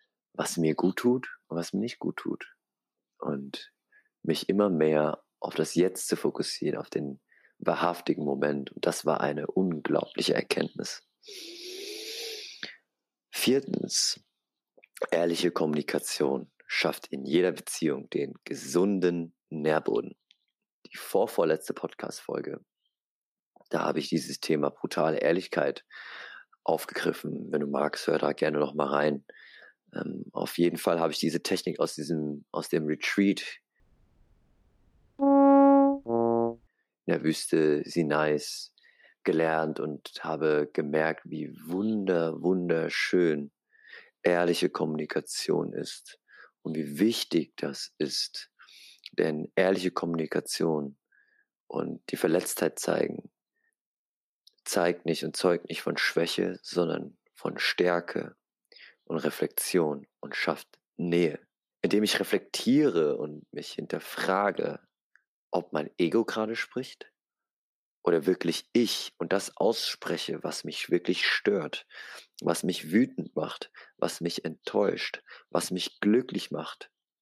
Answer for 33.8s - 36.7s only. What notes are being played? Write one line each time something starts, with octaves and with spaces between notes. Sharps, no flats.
C#4
A#2